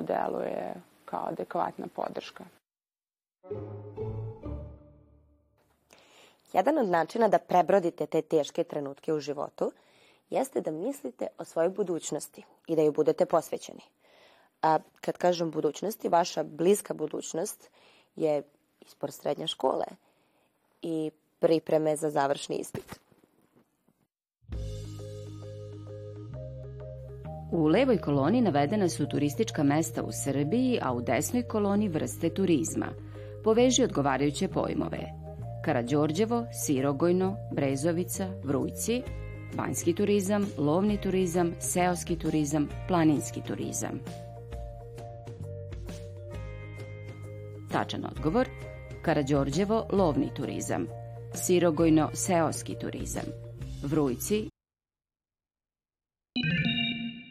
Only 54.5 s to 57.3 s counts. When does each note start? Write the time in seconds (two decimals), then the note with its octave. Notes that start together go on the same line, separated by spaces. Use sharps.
56.36 B3
56.43 D#3
56.50 F3
56.58 D3
56.65 A#3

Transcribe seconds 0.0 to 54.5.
deluje kao adekvatna podrška. Jedan od načina da prebrodite te teške trenutke u životu jeste da mislite o svojoj budućnosti i da ju budete posvećeni. A kad kažem budućnosti, vaša bliska budućnost je ispor srednje škole i pripreme za završni ispit. U levoj koloni navedena su turistička mesta u Srbiji, a u desnoj koloni vrste turizma. Poveži odgovarajuće pojmove. Karađorđevo, Sirogojno, Brezovica, Vrujci, banjski turizam, lovni turizam, seoski turizam, planinski turizam. Tačan odgovor Karađorđevo, lovni turizam, Sirogojno, seoski turizam, Vrujci,